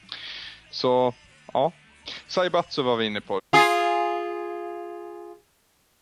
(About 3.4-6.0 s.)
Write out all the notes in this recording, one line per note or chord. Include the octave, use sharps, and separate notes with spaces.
F4 G#4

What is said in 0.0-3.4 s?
Så, ja. Saibatsu var vi inne på.